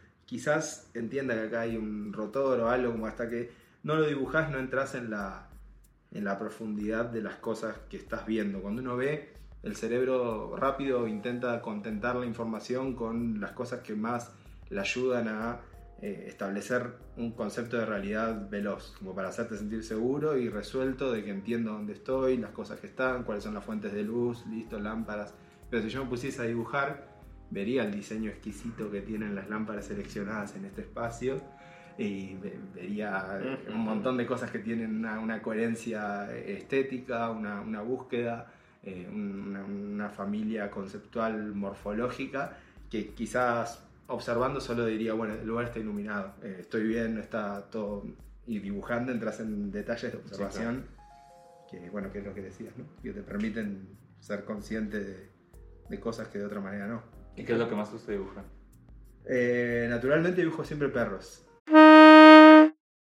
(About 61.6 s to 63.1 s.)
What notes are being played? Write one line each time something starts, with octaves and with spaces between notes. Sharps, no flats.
D#4